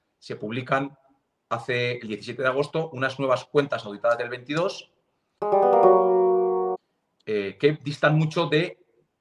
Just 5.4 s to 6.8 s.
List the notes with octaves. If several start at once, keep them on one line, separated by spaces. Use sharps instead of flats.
G#3
G3
B3
A#3
F#3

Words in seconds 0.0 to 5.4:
se publican hace el 17 de agosto unas nuevas cuentas auditadas del 22